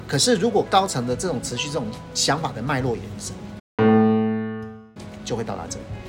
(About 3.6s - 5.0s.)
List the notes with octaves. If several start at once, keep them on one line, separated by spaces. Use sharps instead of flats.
A2